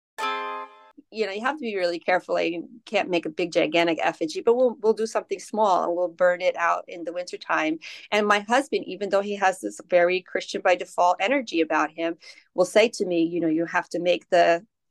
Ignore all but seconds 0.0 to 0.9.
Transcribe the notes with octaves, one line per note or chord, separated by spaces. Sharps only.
C4 G#4 D#5 A5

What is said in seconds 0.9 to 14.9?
you know you have to be really careful. You can't make a big gigantic effigy but we'll we'll do something small and we'll burn it out in the wintertime. And my husband even though he has this very christian by default energy about him will say to me you know you have to make the